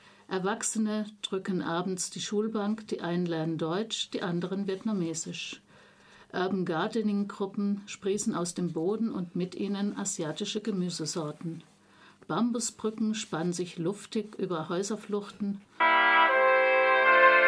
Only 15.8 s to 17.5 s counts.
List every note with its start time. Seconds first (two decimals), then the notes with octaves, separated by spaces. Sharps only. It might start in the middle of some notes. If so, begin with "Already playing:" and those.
Already playing: G3 A#3 E4
16.28 A3 E4 G4 C5
17.03 A3 D4 F4